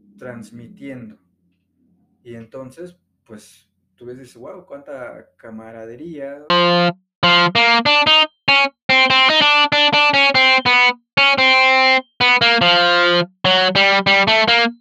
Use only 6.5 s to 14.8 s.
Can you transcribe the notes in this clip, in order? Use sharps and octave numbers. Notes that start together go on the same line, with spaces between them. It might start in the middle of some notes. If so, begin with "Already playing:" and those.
Already playing: F3
F3
A#3
D4
D#4
C#4
C4
C4
D#4
D4
D4
D4
C#4
C4
B3
C#4
C4
B3
A#3
F3
F#3
G3
G3
A3
A#3